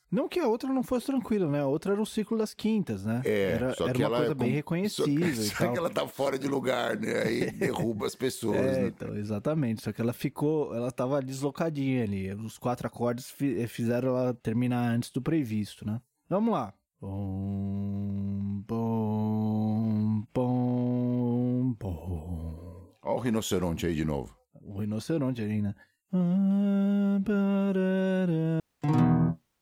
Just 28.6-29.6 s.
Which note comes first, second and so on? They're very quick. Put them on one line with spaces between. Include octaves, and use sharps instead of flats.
D3 D#3 B2 E2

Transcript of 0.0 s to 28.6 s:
Não que a outra não fosse tranquila, né? A outra era o ciclo das quintas, né? É, era, só era que uma ela coisa é bem reconhecível Só, e só que ela tá fora de lugar, né? Aí derruba as pessoas, É, né? então, exatamente. Só que ela ficou, ela tava deslocadinha ali. Os quatro acordes eh, fizeram ela terminar antes do previsto, né? Vamos lá. Bom, bom, bom, Olha o rinoceronte aí de novo. O rinoceronte ali, né? Ah.